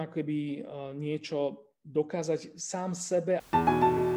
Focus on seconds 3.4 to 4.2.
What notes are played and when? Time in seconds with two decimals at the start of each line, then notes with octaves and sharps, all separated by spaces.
3.53 E2 A5
3.67 B2 G#5
3.81 B2 A5
3.96 B2